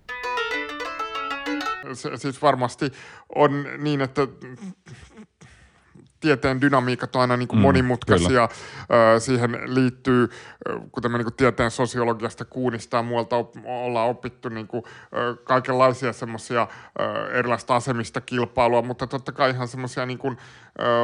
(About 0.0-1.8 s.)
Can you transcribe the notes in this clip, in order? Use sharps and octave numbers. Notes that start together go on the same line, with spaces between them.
B3
F#4 B4
A4 A#4
D4 B4
D4
B4
E4 C5
A4
C#4
C#4
D4 B4
F#4
A4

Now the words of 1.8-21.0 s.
siis varmasti on niin, että tieteen dynamiikat on aina niin kuin mm, monimutkaisia. Kyllä. Siihen liittyy, kuten me niin kuin tieteen sosiologiasta kuunista ja muualta op, ollaan opittu niin kuin, kaikenlaisia semmoisia erilaista asemista kilpailua, mutta totta kai ihan semmoisia niin kuin,